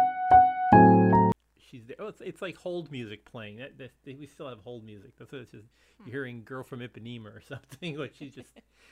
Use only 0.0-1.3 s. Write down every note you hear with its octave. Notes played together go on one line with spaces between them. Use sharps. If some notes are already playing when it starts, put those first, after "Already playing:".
Already playing: F#5
F#5
A2 F#3 A3 C4 G#5
A#5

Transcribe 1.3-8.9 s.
she's there. Oh, it's it's like hold music playing. That, that we still have hold music. That's what it's just. You're hearing "Girl from Ipanema" or something. Like she's just